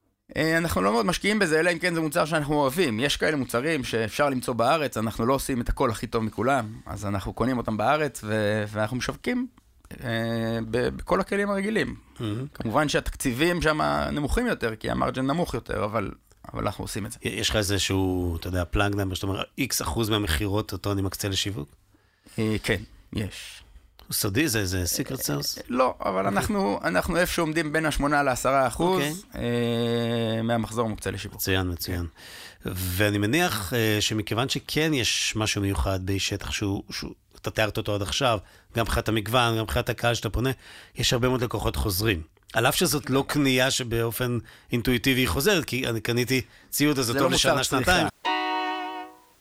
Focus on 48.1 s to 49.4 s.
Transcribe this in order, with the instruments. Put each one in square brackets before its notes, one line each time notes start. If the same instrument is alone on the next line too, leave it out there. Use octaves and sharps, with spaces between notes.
[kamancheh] D#4 F#4 [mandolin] B4 A#5 B5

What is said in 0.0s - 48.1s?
אה, אנחנו לא מאוד משקיעים בזה, אלא אם כן זה מוצר שאנחנו אוהבים. יש כאלה מוצרים שאפשר למצוא בארץ, אנחנו לא עושים את הכל הכי טוב מכולם, אז אנחנו קונים אותם בארץ ו- ואנחנו משווקים אה, בכל הכלים הרגילים. כמובן שהתקציבים שם נמוכים יותר, כי המרג'ן נמוך יותר, אבל, אבל אנחנו עושים את זה. יש לך איזשהו, אתה יודע, פלאג נאמר, שאתה אומר, איקס אחוז מהמכירות אותו אני מקצה לשיווק? אה, כן, יש. הוא סודי? זה איזה סיקרט סרס? לא, אבל אנחנו, אנחנו איפשהו עומדים בין ה-8 ל-10 אחוז אוקיי. אה, מהמחזור מוקצה לשיווק. מצוין, מצוין. ואני מניח אה, שמכיוון שכן יש משהו מיוחד באיש שטח שהוא, שהוא, אתה תיארת אותו עד עכשיו, גם מבחינת המגוון, גם מבחינת הקהל שאתה פונה, יש הרבה מאוד לקוחות חוזרים. על אף שזאת לא קנייה שבאופן אינטואיטיבי היא חוזרת, כי אני קניתי ציוד הזה זה טוב לא מוצר לשנה, שנתיים.